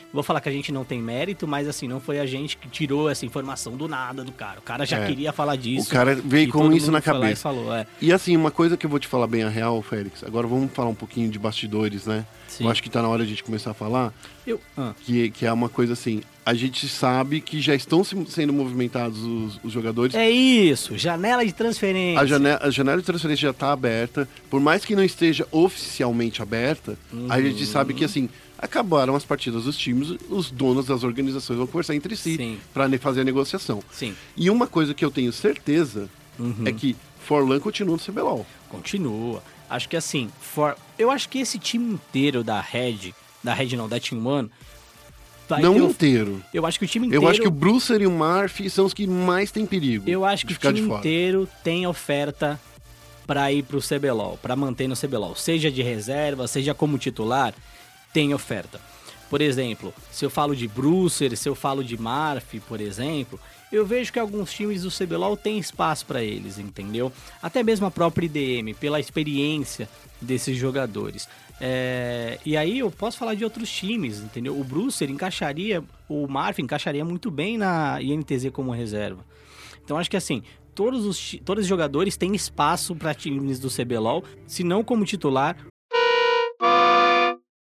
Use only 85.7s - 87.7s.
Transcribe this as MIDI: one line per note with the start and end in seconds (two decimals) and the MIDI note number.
85.94 86.44 70
85.94 86.44 71
86.63 87.27 59
86.63 87.27 65
86.63 87.27 86